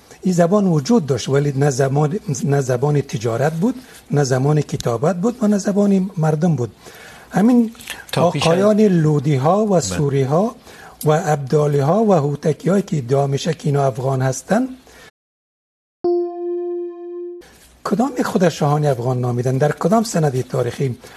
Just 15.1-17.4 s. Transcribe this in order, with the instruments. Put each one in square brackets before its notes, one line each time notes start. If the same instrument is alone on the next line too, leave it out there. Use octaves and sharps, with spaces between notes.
[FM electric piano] F4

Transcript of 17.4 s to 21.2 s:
کدام خود شاهان افغان نامیدن؟ در کدام سند تاریخی